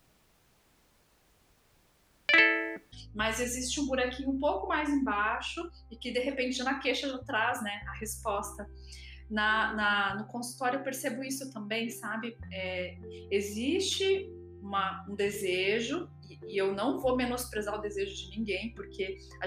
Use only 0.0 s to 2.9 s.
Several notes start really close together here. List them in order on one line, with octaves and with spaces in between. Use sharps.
D5 E4 A4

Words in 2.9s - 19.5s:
Mas existe um buraquinho um pouco mais embaixo e que de repente na queixa já traz né, a resposta. Na, na, no consultório eu percebo isso também, sabe? É, existe uma, um desejo, e, e, eu não vou menosprezar o desejo de ninguém, porque a